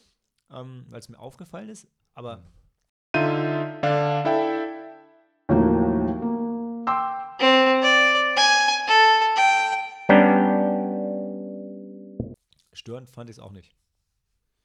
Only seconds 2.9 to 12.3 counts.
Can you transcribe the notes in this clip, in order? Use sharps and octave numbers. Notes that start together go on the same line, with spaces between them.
D3 D#4 F4 E5 G6 D#7
D3 D4 F5
D4 E4 A4 E5 G5
D#2 A2 F3 F#3 A3 A#3
A#3
G5 C6 D6 E6
C4
D5
G#5
A4
G5
G3 B3 C#4 D4 G5 A#5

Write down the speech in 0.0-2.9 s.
Ähm, weil es mir aufgefallen ist, aber